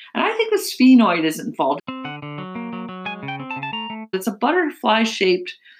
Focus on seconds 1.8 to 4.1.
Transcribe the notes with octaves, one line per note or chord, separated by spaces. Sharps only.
C4
D3 F#5
D3
F#3
A#3
F#3
F#3
G#3 G#5
C#3
G5
C4
A5
C#3
A5
A3 A#5
A3